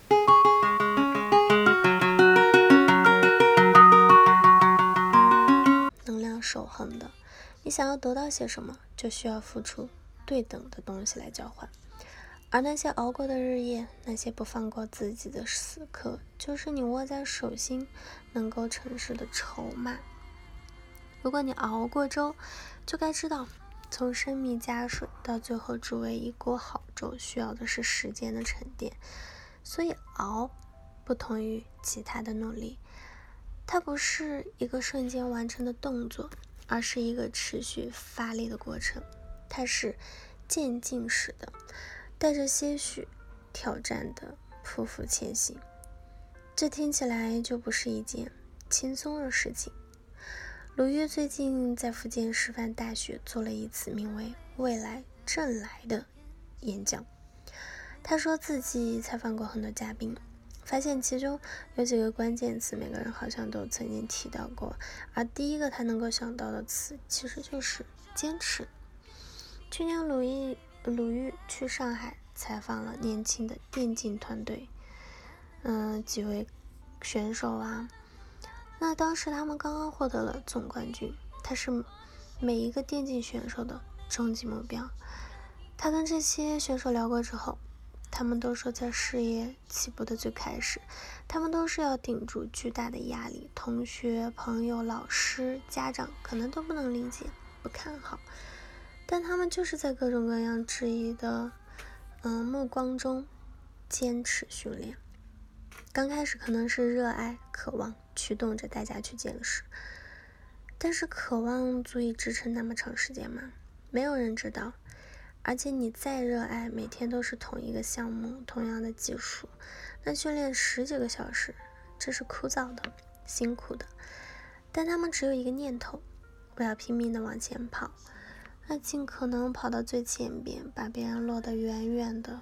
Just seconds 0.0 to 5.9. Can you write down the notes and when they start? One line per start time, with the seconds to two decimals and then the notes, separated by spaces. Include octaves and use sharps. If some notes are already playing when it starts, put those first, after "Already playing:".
0.11 G#4
0.28 G#4 C#6
0.45 G#4
0.63 G#3
0.80 G#3
0.97 C#4
1.15 G#3
1.32 G#4
1.50 G#3
1.66 F#4 F6
1.84 F#3
2.01 F#3
2.19 F#4
2.36 A#4
2.54 F#4
2.70 C#4
2.88 F#3
3.05 A#4 F6
3.23 F#4
3.40 A#4
3.57 F#3
3.75 F#3 D#6
3.92 A#4
4.09 F#4 C#6
4.26 F#3
4.44 F#3 C#6
4.61 F#3
4.79 F#3
4.96 F#3
5.13 A#3 C6
5.31 F#4
5.48 C#4
5.66 C#4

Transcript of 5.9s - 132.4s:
能量守恒的。你想要得到些什么，就需要付出对等的东西来交换。而那些熬过的日夜，那些不放过自己的死刻，就是你握在手心能够成事的筹码。如果你熬过粥，就该知道，从生米加水到最后煮为一锅好粥，需要的是时间的沉淀。所以熬，不同于其他的努力，它不是一个瞬间完成的动作。而是一个持续发力的过程，它是渐进式的，带着些许挑战的匍匐前行。这听起来就不是一件轻松的事情。鲁豫最近在福建师范大学做了一次名为“未来正来”的演讲，他说自己采访过很多嘉宾。发现其中有几个关键词，每个人好像都曾经提到过。而第一个他能够想到的词，其实就是坚持。去年鲁豫鲁豫去上海采访了年轻的电竞团队，嗯，几位选手啊。那当时他们刚刚获得了总冠军，他是每一个电竞选手的终极目标。他跟这些选手聊过之后。他们都说，在事业起步的最开始，他们都是要顶住巨大的压力，同学、朋友、老师、家长可能都不能理解、不看好，但他们就是在各种各样质疑的嗯目光中坚持训练。刚开始可能是热爱、渴望驱动着大家去见识，但是渴望足以支撑那么长时间吗？没有人知道。而且你再热爱，每天都是同一个项目、同样的技术，那训练十几个小时，这是枯燥的、辛苦的。但他们只有一个念头：我要拼命的往前跑，那尽可能跑到最前边，把别人落得远远的。